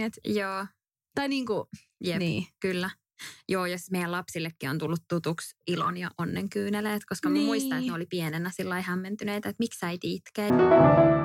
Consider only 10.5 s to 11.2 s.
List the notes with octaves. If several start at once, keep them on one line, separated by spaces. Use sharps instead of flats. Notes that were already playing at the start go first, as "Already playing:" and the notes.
Already playing: E2 B2
F#4
E4
D2 C3 E3
D4
E4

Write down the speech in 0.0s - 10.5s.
Et, Joo, tai niin kuin, jep, niin. kyllä. Joo, ja siis meidän lapsillekin on tullut tutuksi ilon ja onnen kyyneleet, koska mä Niin. muistan, että ne oli pienenä sillä hämmentyneitä, että miksi äiti itkee.